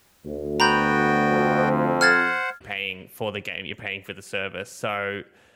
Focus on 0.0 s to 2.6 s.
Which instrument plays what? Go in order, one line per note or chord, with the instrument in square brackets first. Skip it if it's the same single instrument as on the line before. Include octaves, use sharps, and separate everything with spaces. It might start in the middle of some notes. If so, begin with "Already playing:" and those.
[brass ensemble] D2
[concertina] B3 F#4 G5 [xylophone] A#5 B5 G6
[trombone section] F2
[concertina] C5 F#5 [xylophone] F6 G#6 A6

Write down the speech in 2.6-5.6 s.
paying for the game; you're paying for the service. So